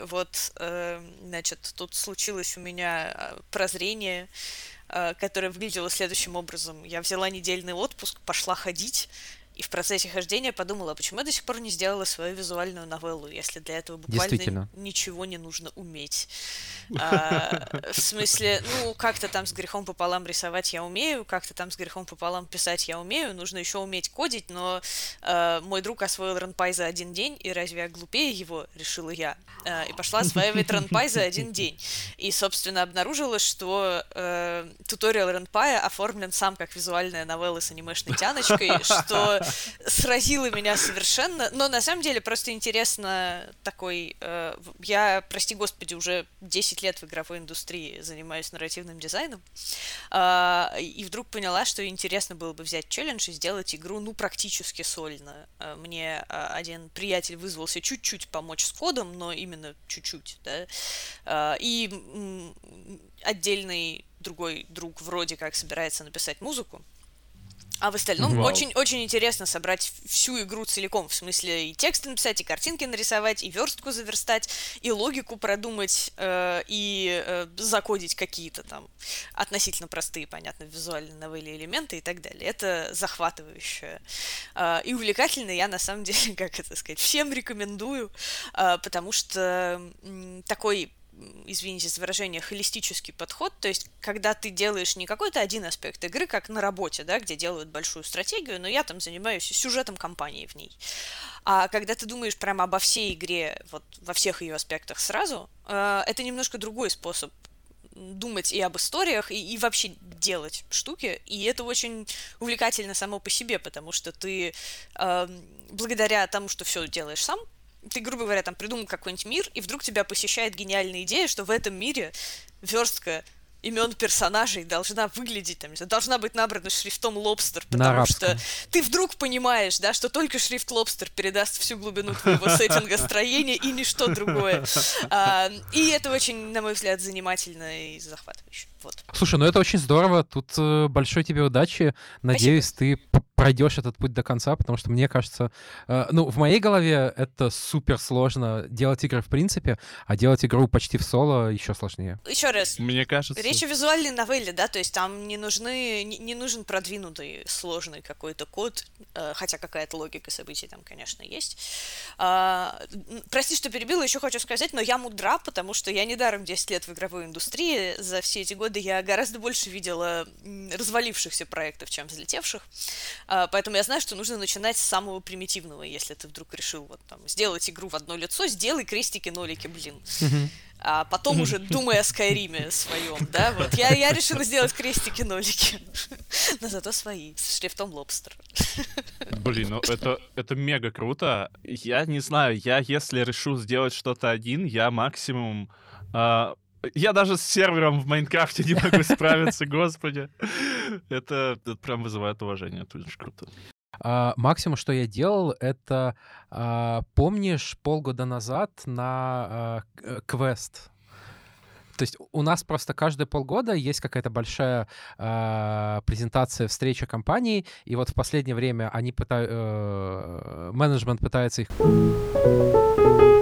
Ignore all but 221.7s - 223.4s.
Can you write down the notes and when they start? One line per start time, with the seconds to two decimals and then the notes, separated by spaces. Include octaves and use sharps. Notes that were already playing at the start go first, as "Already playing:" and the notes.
221.80 A4
221.84 A2 E3 G#4
222.35 C#5
222.44 B2 B4
222.60 C#5
222.74 A4
222.98 G#4
223.05 B2 A4
223.19 G#4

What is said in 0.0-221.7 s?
Вот, а, значит, тут случилось у меня а, прозрение, а, которое выглядело следующим образом. Я взяла недельный отпуск, пошла ходить, и в процессе хождения подумала, почему я до сих пор не сделала свою визуальную новеллу, если для этого буквально ничего не нужно уметь. А, в смысле, ну, как-то там с грехом пополам рисовать я умею, как-то там с грехом пополам писать я умею, нужно еще уметь кодить, но а, мой друг освоил RunPy за один день, и разве я глупее его, решила я, а, и пошла осваивать RunPy за один день. И, собственно, обнаружила, что э, туториал RunPy оформлен сам как визуальная новелла с анимешной тяночкой, что сразило меня совершенно. Но на самом деле просто интересно такой... Э, я, прости господи, уже 10 лет в игровой индустрии занимаюсь нарративным дизайном. Э, и вдруг поняла, что интересно было бы взять челлендж и сделать игру, ну, практически сольно. Э, мне э, один приятель вызвался чуть-чуть помочь с кодом, но именно чуть-чуть, да. Э, и отдельный другой друг вроде как собирается написать музыку. А в остальном очень-очень интересно собрать всю игру целиком. В смысле и тексты написать, и картинки нарисовать, и верстку заверстать, и логику продумать, э, и э, закодить какие-то там относительно простые, понятно, визуальные новые элементы и так далее. Это захватывающе. Э, и увлекательно я на самом деле, как это сказать, всем рекомендую, э, потому что э, такой извините за выражение, холистический подход, то есть когда ты делаешь не какой-то один аспект игры, как на работе, да, где делают большую стратегию, но я там занимаюсь сюжетом компании в ней. А когда ты думаешь прямо обо всей игре, вот во всех ее аспектах сразу, э, это немножко другой способ думать и об историях, и, и вообще делать штуки. И это очень увлекательно само по себе, потому что ты э, благодаря тому, что все делаешь сам, ты, грубо говоря, там придумал какой-нибудь мир, и вдруг тебя посещает гениальная идея, что в этом мире верстка имен персонажей должна выглядеть, там, должна быть набрана шрифтом лобстер, потому что ты вдруг понимаешь, да, что только шрифт лобстер передаст всю глубину твоего сеттинга строения и ничто другое. А, и это очень, на мой взгляд, занимательно и захватывающе. Вот. Слушай, ну это очень здорово. Тут э, большой тебе удачи. Надеюсь, Спасибо. ты пройдешь этот путь до конца, потому что мне кажется, э, ну, в моей голове это супер сложно делать игры в принципе, а делать игру почти в соло еще сложнее. Еще раз. Мне кажется. Речь о визуальной новелле, да, то есть там не нужны, не, не нужен продвинутый, сложный какой-то код, э, хотя какая-то логика событий там, конечно, есть. Э, прости, что перебила, еще хочу сказать, но я мудра, потому что я недаром 10 лет в игровой индустрии, за все эти годы я гораздо больше видела развалившихся проектов, чем взлетевших. А, поэтому я знаю, что нужно начинать с самого примитивного, если ты вдруг решил вот там сделать игру в одно лицо, сделай крестики-нолики, блин. А потом уже думай о Скайриме своем, да, вот. Я, я решила сделать крестики-нолики, но зато свои, с шрифтом лобстер. Блин, ну это, это мега круто. Я не знаю, я если решу сделать что-то один, я максимум а, я даже с сервером в Майнкрафте не могу справиться, господи. Это, прям вызывает уважение, это очень круто. А, максимум, что я делал, это, а, помнишь, полгода назад на а, квест То есть у нас просто каждые полгода есть какая-то большая э, презентация, встреча компаний, и вот в последнее время они пытаются, э, менеджмент пытается их